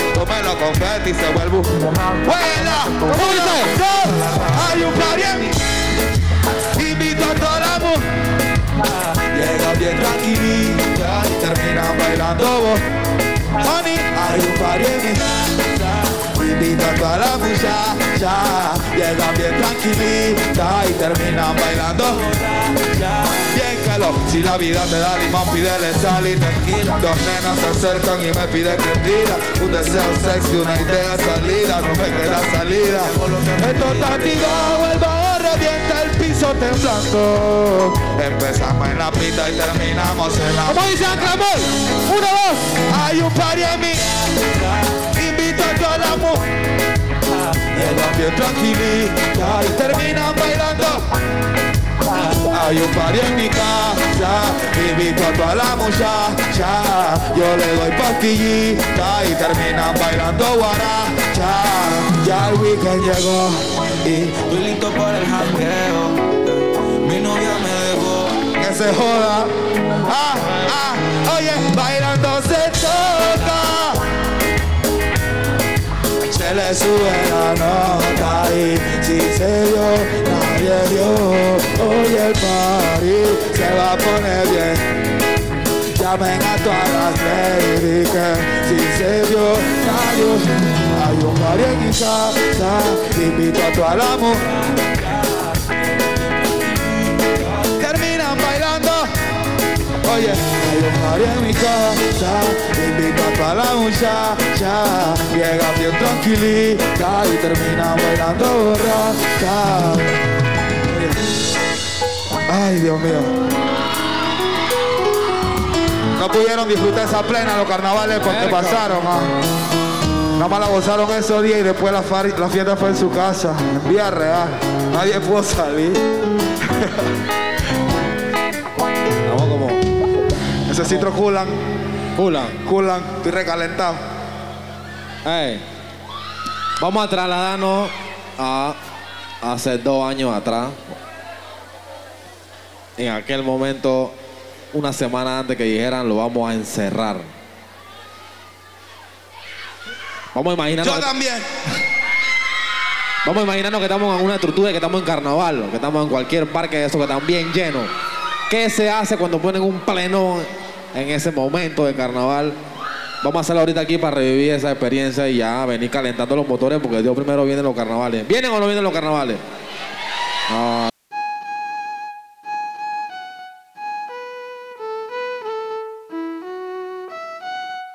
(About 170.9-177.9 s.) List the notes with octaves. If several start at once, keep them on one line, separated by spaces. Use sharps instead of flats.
G#5
G#5
G#5
G#5
F#5
G#5
B4
A4
B4
A4
E4
F#4
E5
F#5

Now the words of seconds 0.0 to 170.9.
Tómelo con Betty y se vuelve un... ¡Buena! Uno, dos. Hay un pariente. Invito a mujer. Llega bien tranquilita y termina bailando vos. Honey, hay un party Invito a toda la muchacha. Llegan bien tranquilita y terminan bailando. Bien lo, si la vida te da limón, pídele sal y tequila. Dos nenas se acercan y me piden que tira. Un deseo sexy, una idea salida, no me queda salida. Esto está tirado, el bajo revienta el piso temblando. Empezamos en la pista y terminamos en la. ¿Cómo dice Aclamor? Uno, dos. Hay un party en mi. Invito a toda la mujer. Llegan bien tranquilita y terminan bailando. Hay un party en mi casa, invito a toda la muchacha. Yo le doy pastillita y terminan bailando guaracha. Ya el weekend llegó y Estoy listo para el jangueo. Mi novia me dejó. que se joda. Ah, ah, oye, bailando se toca. Se le sube la nota y si se dio, nadie dio. Hoy el party se va a poner bien. Llamen a todas las ladies si se dio, nadie Hay un party en mi casa, invito a toda la mujer. Oye, party en mi casa, invito a la muchacha. Llega bien tranquilita y terminan bailando borracha. Oye. Ay, Dios mío. No pudieron disfrutar esa plena los carnavales porque pasaron. ah. Nada más la gozaron esos días y después la, la fiesta fue en su casa, en vía real. Nadie pudo salir. Necesito culan. Culan. Culan. Estoy recalentado. Ey. Vamos a trasladarnos a hace dos años atrás. en aquel momento, una semana antes que dijeran lo vamos a encerrar. Vamos a imaginarnos. Yo también. Vamos a imaginarnos que estamos en una estructura y que estamos en carnaval, que estamos en cualquier parque de esos que están bien llenos. ¿Qué se hace cuando ponen un pleno en ese momento de carnaval? Vamos a hacerlo ahorita aquí para revivir esa experiencia y ya venir calentando los motores porque Dios primero vienen los carnavales. ¿Vienen o no vienen los carnavales? No,